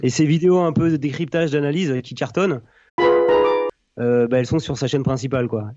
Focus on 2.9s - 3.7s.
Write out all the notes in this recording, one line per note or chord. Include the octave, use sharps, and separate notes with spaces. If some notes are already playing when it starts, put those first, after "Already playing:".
F4 G#4 B4 B5
D#4 G#4 B4 A#5
D6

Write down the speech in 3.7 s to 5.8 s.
bah, elles sont sur sa chaîne principale quoi.